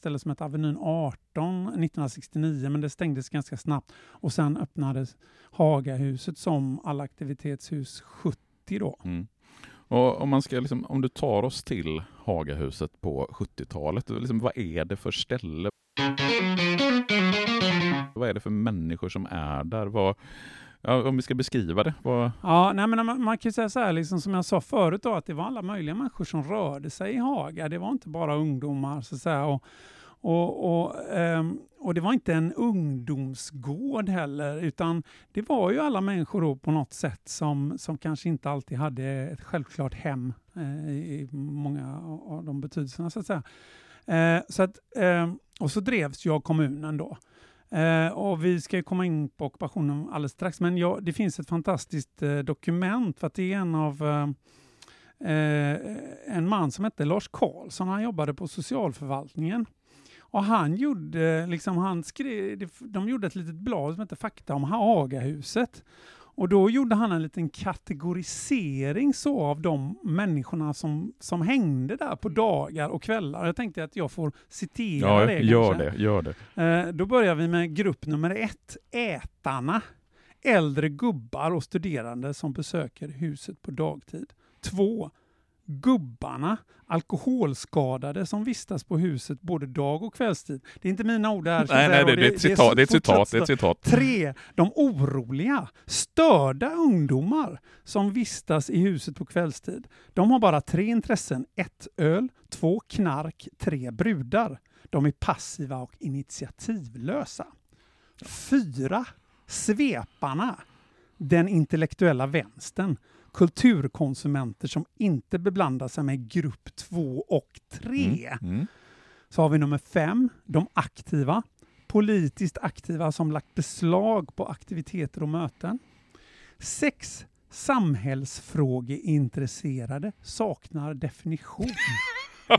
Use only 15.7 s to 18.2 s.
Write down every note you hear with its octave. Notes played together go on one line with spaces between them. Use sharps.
C#3
C#3
A#3
F#3
F3
C#4
B3
G#3
F#3
G#3
A#3
F#3
F3
F3
C#3